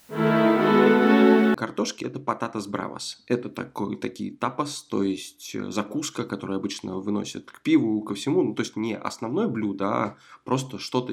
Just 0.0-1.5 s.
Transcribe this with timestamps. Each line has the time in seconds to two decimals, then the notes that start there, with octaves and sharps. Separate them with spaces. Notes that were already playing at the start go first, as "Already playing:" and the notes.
0.13 D#3 A3 E4 A4
0.56 G#3 B3 F#4 A4
1.00 A3 C#4 F#4 A4